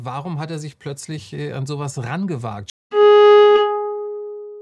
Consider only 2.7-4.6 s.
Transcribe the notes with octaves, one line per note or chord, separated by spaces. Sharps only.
G#4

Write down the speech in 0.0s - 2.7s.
Warum hat er sich plötzlich äh, an sowas rangewagt?